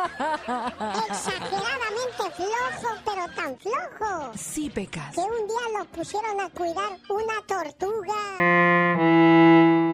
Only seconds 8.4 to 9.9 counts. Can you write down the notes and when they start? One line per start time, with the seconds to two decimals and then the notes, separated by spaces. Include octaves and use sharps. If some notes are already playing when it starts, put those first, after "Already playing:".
Already playing: F3
8.98 E3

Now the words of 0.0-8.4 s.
Exageradamente flojo, pero tan flojo. Sí, Pecas. Que un día lo pusieron a cuidar una tortuga.